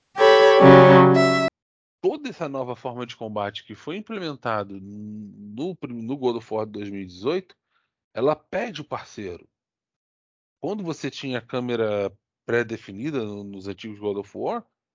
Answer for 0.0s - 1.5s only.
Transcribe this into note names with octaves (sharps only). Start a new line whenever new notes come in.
G4 A4 C#5 B5
C#3 F#3 G3 C#4
E5